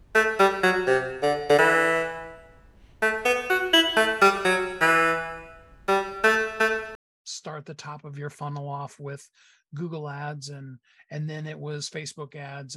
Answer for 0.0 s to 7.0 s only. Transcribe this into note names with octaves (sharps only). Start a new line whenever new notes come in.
A3
G3
F#3
C3
D3
D3
E3
A3
B3
F#4
E4
A3
G3
F#3
E3
G3
A3
A3